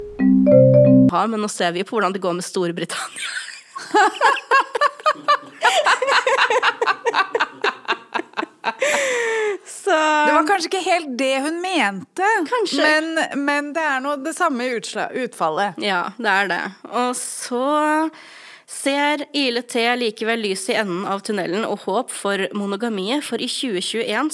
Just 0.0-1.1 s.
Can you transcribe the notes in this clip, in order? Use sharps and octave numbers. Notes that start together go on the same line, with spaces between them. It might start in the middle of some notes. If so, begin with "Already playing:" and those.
Already playing: G#4
G3 C4
D5
C3 C5
D5
G3 C4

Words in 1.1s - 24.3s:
ha, men nå ser vi på hvordan det går med Storbritannia. Så Det var kanskje ikke helt det hun mente. Men, men det er nå det samme utfallet. Ja, det er det. Og så ser ILT likevel lys i enden av tunnelen og håp for monogamiet, for i 2021